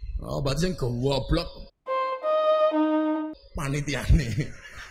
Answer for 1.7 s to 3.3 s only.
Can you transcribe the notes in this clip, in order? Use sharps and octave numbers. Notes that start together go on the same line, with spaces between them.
C5
D#5
D#4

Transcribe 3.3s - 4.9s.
panitiane.